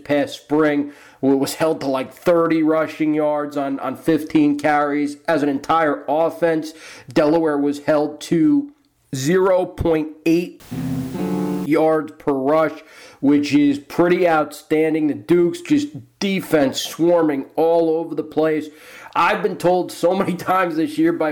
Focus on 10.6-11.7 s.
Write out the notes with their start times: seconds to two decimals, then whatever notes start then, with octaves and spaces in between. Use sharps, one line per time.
10.71 E2 C3 E3
11.14 D3 F3 F#3 C#4